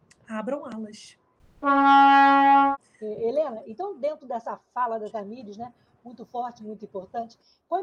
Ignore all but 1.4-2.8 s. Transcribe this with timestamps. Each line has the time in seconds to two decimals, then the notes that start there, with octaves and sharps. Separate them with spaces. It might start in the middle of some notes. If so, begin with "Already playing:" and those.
1.65 C#4